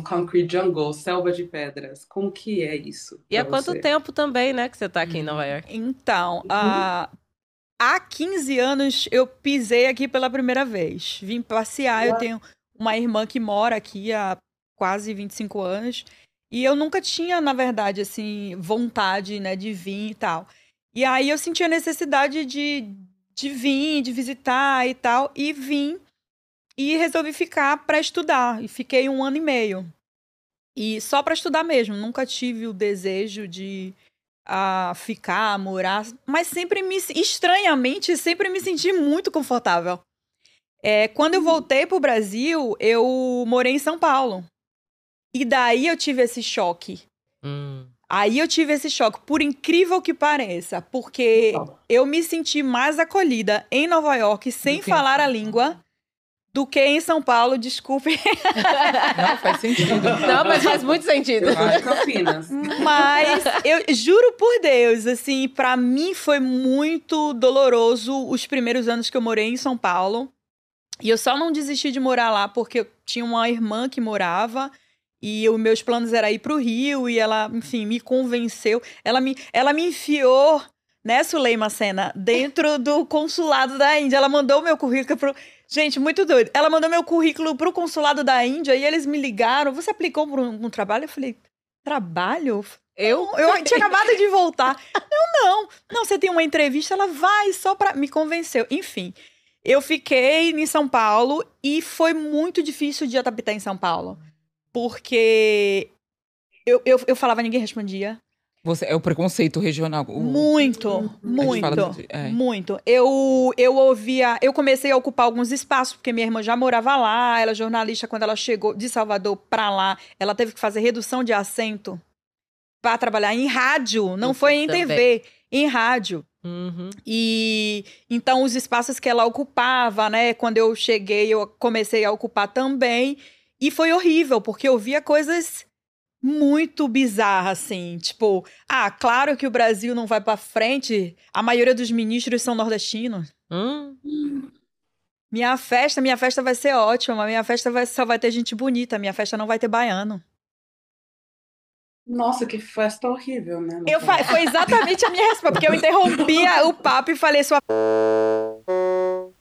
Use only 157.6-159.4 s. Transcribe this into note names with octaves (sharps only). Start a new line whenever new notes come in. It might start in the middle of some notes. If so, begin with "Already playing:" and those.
A2
F#3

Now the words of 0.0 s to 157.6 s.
Concrete Jungle, selva de pedras. Como que é isso E há pra quanto você? tempo também, né, que você tá aqui em Nova York? Então, há, há 15 anos eu pisei aqui pela primeira vez. Vim passear, eu tenho uma irmã que mora aqui há quase 25 anos. E eu nunca tinha, na verdade, assim, vontade, né, de vir e tal. E aí eu senti a necessidade de, de vir, de visitar e tal. E vim e resolvi ficar para estudar. E fiquei um ano e meio. E só para estudar mesmo. Nunca tive o desejo de a ficar, morar, mas sempre me, estranhamente, sempre me senti muito confortável. É, quando eu voltei pro Brasil, eu morei em São Paulo. E daí eu tive esse choque. Hum. Aí eu tive esse choque, por incrível que pareça, porque eu me senti mais acolhida em Nova York, sem falar a língua, do que em São Paulo, desculpe. Não, faz sentido. Não, mas faz muito sentido. eu de Campinas. Mas eu juro por Deus, assim, pra mim foi muito doloroso os primeiros anos que eu morei em São Paulo. E eu só não desisti de morar lá porque eu tinha uma irmã que morava e os meus planos era ir pro Rio e ela, enfim, me convenceu. Ela me, ela me enfiou, né, Suleima Sena, dentro do consulado da Índia. Ela mandou meu currículo pro Gente, muito doido. Ela mandou meu currículo pro consulado da Índia e eles me ligaram. Você aplicou por um, um trabalho? Eu falei, trabalho? Eu? Eu tinha acabado de voltar. Eu não. Não, você tem uma entrevista, ela vai só pra. Me convenceu. Enfim, eu fiquei em São Paulo e foi muito difícil de adaptar em São Paulo. Porque eu, eu, eu falava, ninguém respondia. Você, é o preconceito regional. O, Muito, muito. de- é. Muito. Eu, eu ouvia. Eu comecei a ocupar alguns espaços, porque minha irmã já morava lá, ela é jornalista, quando ela chegou de Salvador pra lá, ela teve que fazer redução de assento para trabalhar em rádio, não Isso foi em também. TV, em rádio. Uhum. E então os espaços que ela ocupava, né? Quando eu cheguei, eu comecei a ocupar também. E foi horrível, porque eu via coisas muito bizarras, assim. Tipo, ah, claro que o Brasil não vai pra frente. A maioria dos ministros são nordestinos. Hum. Minha festa, minha festa vai ser ótima. Minha festa vai, só vai ter gente bonita. Minha festa não vai ter baiano. Nossa, que festa horrível, né? Eu foi exatamente a minha resposta, porque eu interrompi a- o papo e falei: sua